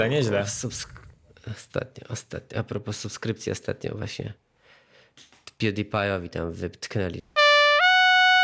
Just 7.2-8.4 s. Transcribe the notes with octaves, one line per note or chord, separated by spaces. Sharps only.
D5
F#5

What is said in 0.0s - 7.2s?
no, nieźle. Subsk- ostatnio, ostatnio, a propos subskrypcji, ostatnio właśnie PewDiePie'owi tam wytknęli,